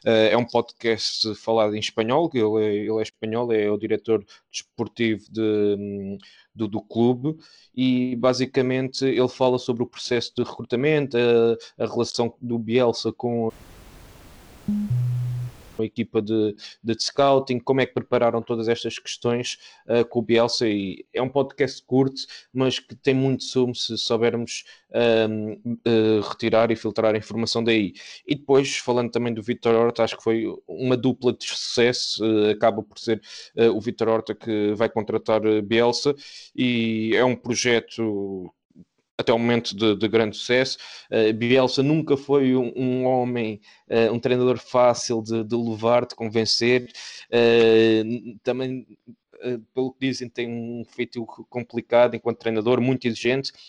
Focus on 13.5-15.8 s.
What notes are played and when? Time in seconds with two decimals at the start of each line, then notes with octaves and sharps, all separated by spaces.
14.68 G#3
14.90 B2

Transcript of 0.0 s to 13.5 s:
Uh, é um podcast falado em espanhol, ele é, ele é espanhol, é o diretor desportivo de, um, do, do clube e basicamente ele fala sobre o processo de recrutamento, a, a relação do Bielsa com